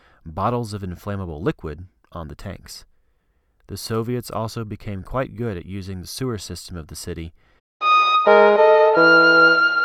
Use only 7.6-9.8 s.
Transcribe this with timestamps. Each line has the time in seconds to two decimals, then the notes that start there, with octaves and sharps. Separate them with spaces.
7.83 D#6
8.27 G#3 A#4
8.58 A4 D#5
8.97 E3 F6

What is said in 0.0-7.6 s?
bottles of inflammable liquid, on the tanks. The Soviets also became quite good at using the sewer system of the city